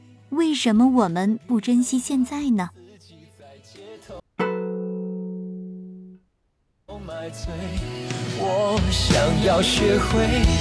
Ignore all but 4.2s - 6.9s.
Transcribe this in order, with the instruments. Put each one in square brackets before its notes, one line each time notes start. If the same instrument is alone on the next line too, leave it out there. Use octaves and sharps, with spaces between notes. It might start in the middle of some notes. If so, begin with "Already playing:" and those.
[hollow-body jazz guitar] F#3 A4 B4 C5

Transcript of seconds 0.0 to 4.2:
为什么我们不珍惜现在呢？